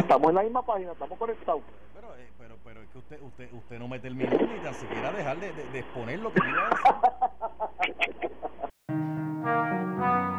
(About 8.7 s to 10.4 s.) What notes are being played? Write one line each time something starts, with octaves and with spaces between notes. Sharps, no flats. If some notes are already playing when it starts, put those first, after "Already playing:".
D#3
D#3
D#3 A#3
F#3
F#2 B3